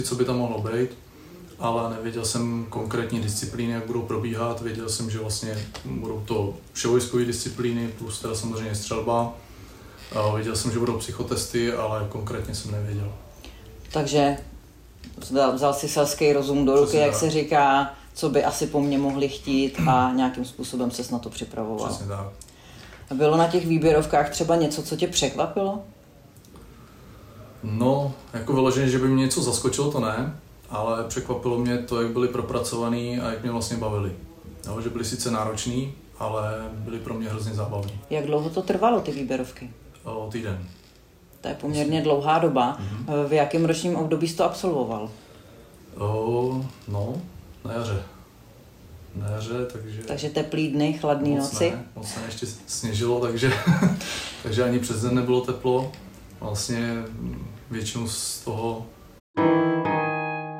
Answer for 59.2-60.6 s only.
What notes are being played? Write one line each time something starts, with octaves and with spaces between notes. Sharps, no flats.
D#3 E3 E4
D#3 G#5